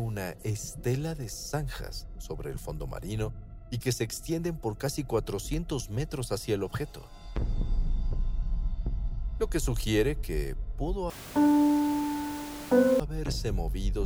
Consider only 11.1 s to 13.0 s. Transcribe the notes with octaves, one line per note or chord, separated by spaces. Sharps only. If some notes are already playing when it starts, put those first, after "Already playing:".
D4
B3
C4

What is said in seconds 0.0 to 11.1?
una estela de zanjas sobre el fondo marino y que se extienden por casi 400 metros hacia el objeto. Lo que sugiere que pudo